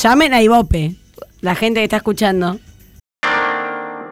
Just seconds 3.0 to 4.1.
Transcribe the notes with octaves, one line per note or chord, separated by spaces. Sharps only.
D3 D#3 A#3 C4 D4